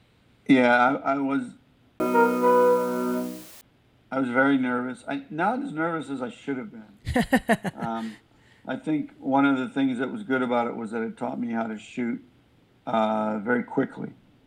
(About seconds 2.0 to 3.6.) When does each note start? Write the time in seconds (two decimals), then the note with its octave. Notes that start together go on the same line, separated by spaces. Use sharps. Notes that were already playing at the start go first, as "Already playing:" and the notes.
Already playing: B2 F#3 B3 D#4
2.13 A#4
2.43 B4